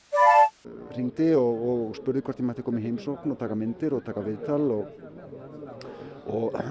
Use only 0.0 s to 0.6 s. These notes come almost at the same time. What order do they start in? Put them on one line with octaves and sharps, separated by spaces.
D5 B5 F5 A5